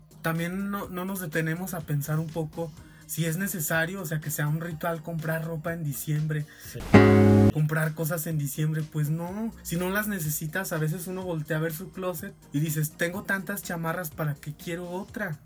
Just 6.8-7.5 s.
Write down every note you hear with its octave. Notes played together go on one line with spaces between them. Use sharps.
G#2 G#3 C#4 F#4